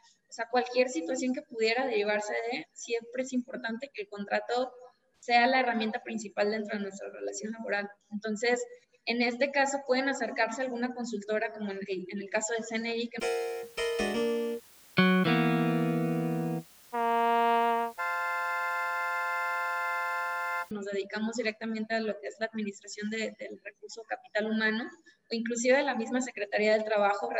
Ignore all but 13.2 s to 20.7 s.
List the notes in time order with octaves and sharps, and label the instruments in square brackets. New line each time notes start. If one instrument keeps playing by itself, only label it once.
[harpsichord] F4 A#4 C5 E5 F#5 G#5
A4 A#4 D#5 E5 B5 C6
G#3 D4 F#4 A4 D#5 E5
A#3 D4
[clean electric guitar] F#3
E3 A#3 B3
[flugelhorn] A#3
[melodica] C5 F5 A5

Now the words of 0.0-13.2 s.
O sea, cualquier situación que pudiera derivarse de, siempre es importante que el contrato sea la herramienta principal dentro de nuestra relación laboral. Entonces, en este caso pueden acercarse a alguna consultora, como en el, caso de CNI, que